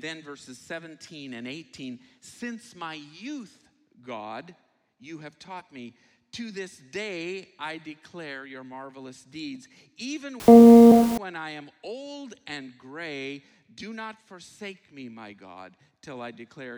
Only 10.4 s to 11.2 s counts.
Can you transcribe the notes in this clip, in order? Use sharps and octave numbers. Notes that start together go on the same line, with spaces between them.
A#3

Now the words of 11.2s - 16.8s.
when I am old and gray, do not forsake me, my God, till I declare